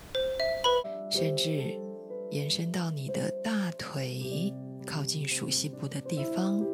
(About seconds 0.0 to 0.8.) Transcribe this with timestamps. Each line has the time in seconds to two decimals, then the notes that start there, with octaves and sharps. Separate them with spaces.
0.15 C5
0.40 E5
0.64 B4 B5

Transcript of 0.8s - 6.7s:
甚至延伸到你的大腿，靠近属膝部的地方。